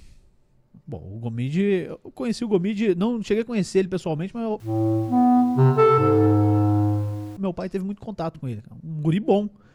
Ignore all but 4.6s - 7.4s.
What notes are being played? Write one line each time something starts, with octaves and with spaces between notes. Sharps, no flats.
A2
B3
C3
A4
G#2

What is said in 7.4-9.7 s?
meu pai teve muito contato com ele. Um guri bom,